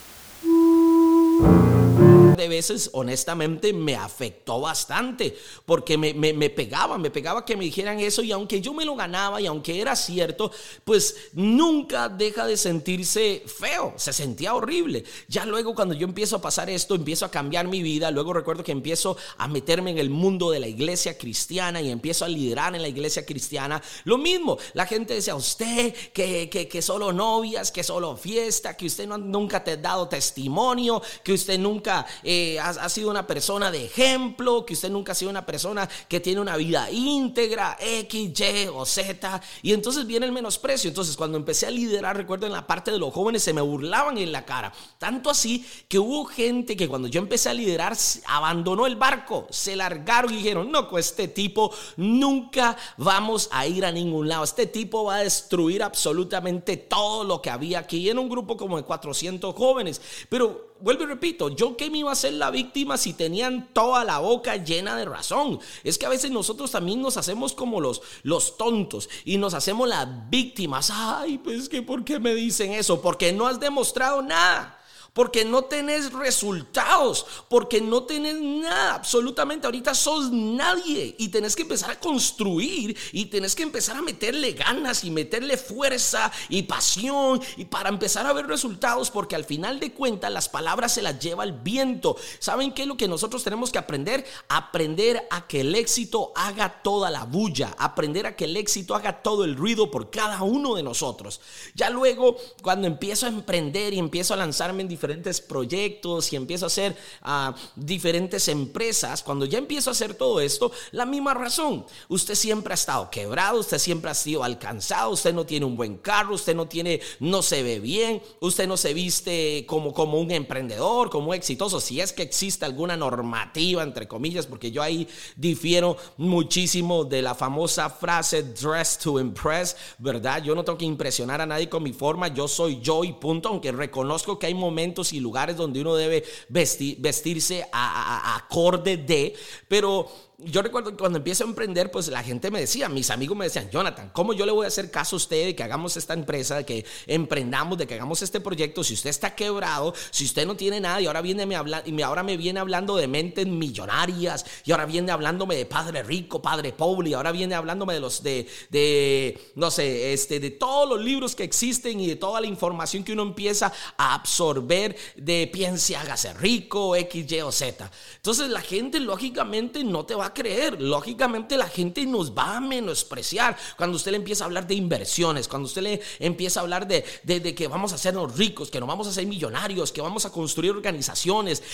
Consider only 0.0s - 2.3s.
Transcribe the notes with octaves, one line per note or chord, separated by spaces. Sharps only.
E4
A#1 F2
A2 D3 F#3 F4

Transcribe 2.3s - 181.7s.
de veces, honestamente, me afectó bastante porque me, me, me pegaba, me pegaba que me dijeran eso y aunque yo me lo ganaba y aunque era cierto, pues nunca deja de sentirse feo, se sentía horrible. Ya luego cuando yo empiezo a pasar esto, empiezo a cambiar mi vida, luego recuerdo que empiezo a meterme en el mundo de la iglesia cristiana y empiezo a liderar en la iglesia cristiana, lo mismo, la gente decía, usted que, que, solo novias, que solo fiesta, que usted no, nunca te ha dado testimonio, que usted nunca eh, ha, sido una persona de ejemplo, que usted nunca ha sido una persona que tiene una vida íntegra, X, Y o Z. Y entonces viene el menosprecio. Entonces cuando empecé a liderar, recuerdo en la parte de los jóvenes, se me burlaban en la cara. Tanto así que hubo gente que cuando yo empecé a liderar, abandonó el barco, se largaron y dijeron, no, pues este tipo nunca vamos a ir a ningún lado. Este tipo va a destruir absolutamente todo lo que había aquí en un grupo como de 400 jóvenes. Pero vuelvo y repito, yo que me iba a ser la víctima si tenían toda la boca llena de razón. Es que a veces nosotros también nos hacemos como los, los tontos y nos hacemos las víctimas. Ay, pues que ¿por qué me dicen eso? Porque no has demostrado nada porque no tenés resultados, porque no tenés nada, absolutamente. Ahorita sos nadie y tenés que empezar a construir y tenés que empezar a meterle ganas y meterle fuerza y pasión y para empezar a ver resultados, porque al final de cuentas las palabras se las lleva el viento. ¿Saben qué es lo que nosotros tenemos que aprender? Aprender a que el éxito haga toda la bulla, aprender a que el éxito haga todo el ruido por cada uno de nosotros. Ya luego, cuando empiezo a emprender y empiezo a lanzarme en diferentes proyectos y empiezo a hacer ah, diferentes empresas, cuando ya empiezo a hacer todo esto, la misma razón. Usted siempre ha estado quebrado, usted siempre ha sido alcanzado, usted no tiene un buen carro, usted no tiene, no se ve bien, usted no se viste como, como un emprendedor, como exitoso, si es que existe alguna normativa, entre comillas, porque yo ahí difiero muchísimo de la famosa frase dress to impress, ¿verdad? Yo no tengo que impresionar a nadie con mi forma, yo soy yo y punto, aunque reconozco que hay momentos y lugares donde uno debe vestirse a, acorde de, pero yo recuerdo que cuando empiezo a emprender, pues la gente me decía, mis amigos me decían, Jonathan, ¿cómo yo le voy a hacer caso a usted de que hagamos esta empresa, de que emprendamos, de que hagamos este proyecto? Si usted está quebrado, si usted no tiene nada y ahora viene me habla, y ahora me viene hablando de mentes millonarias y ahora viene hablándome de padre rico, padre pobre y ahora viene hablándome de los de, de no sé, este, de todos los libros que existen y de toda la información que uno empieza a absorber de piense, hágase rico, X, Y o Z. Entonces la gente lógicamente no te va a creer. Lógicamente la gente nos va a menospreciar cuando usted le empieza a hablar de inversiones, cuando usted le empieza a hablar de, de, que vamos a hacernos ricos, que nos vamos a hacer millonarios, que vamos a construir organizaciones,